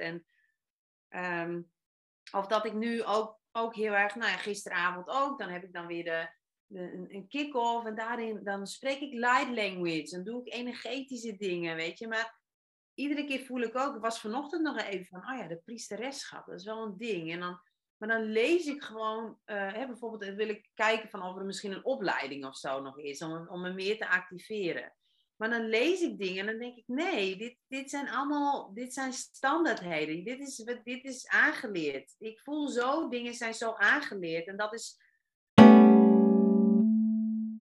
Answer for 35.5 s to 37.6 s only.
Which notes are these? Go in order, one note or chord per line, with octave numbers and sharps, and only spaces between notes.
G3 A3 B3 C#4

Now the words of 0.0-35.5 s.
En, um, of dat ik nu ook, ook heel erg, nou ja, gisteravond ook, dan heb ik dan weer de, de, een, een kick-off en daarin, dan spreek ik light language, dan doe ik energetische dingen, weet je, maar iedere keer voel ik ook, ik was vanochtend nog even van, oh ja, de priesteresschap, dat is wel een ding. En dan, maar dan lees ik gewoon, uh, hè, bijvoorbeeld wil ik kijken van of er misschien een opleiding of zo nog is, om, om me meer te activeren. Maar dan lees ik dingen en dan denk ik, nee, dit, dit zijn allemaal, dit zijn standaardheden. Dit is, dit is aangeleerd. Ik voel zo, dingen zijn zo aangeleerd. En dat is,